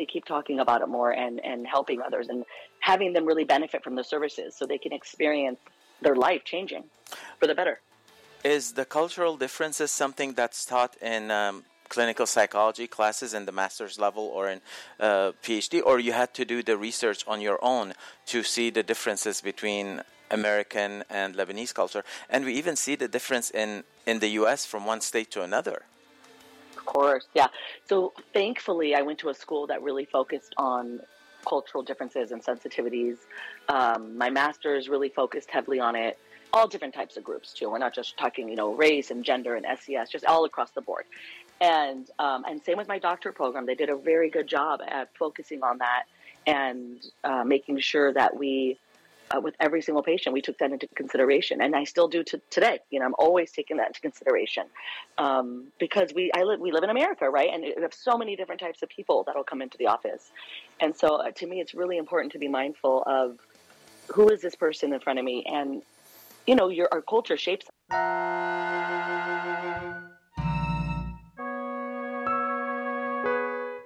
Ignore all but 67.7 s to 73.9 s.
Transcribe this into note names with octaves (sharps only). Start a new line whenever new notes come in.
F3 E5 F#5 A#5 F#6
A#1 D3 E3 A#5 E6
B3 C#5
E6
G#4 B4